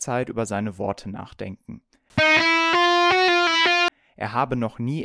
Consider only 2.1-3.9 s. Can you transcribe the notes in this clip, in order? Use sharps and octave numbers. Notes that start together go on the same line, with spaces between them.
D#4
E4
F4
F#4
F4
E4
F4